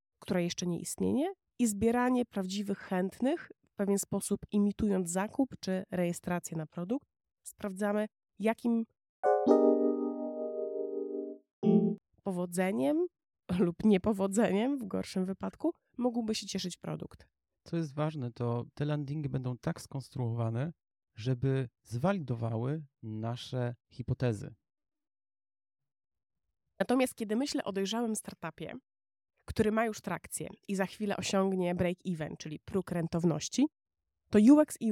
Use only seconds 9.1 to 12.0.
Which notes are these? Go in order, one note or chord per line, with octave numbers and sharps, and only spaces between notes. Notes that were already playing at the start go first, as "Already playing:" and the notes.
G#4 C5 D5 F#5
B3 D4 G4 G#4 A#4 D#5
F3 G#3 A3 G4